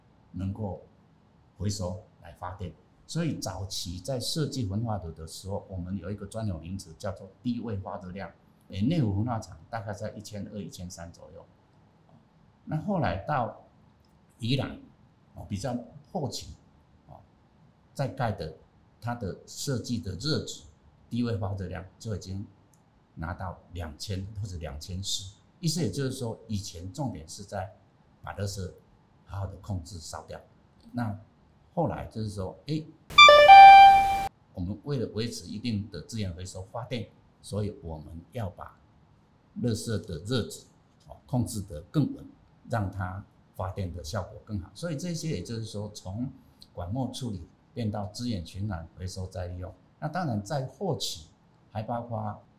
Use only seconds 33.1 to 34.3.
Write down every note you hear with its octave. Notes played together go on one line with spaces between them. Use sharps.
D6
D5
D5
G5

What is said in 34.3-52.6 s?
我们为了维持一定的资源回收发电，所以我们要把垃圾的热值哦控制得更稳，让它发电的效果更好。所以这些也就是说，从管末处理变到资源循环回收再利用。那当然在获取还包括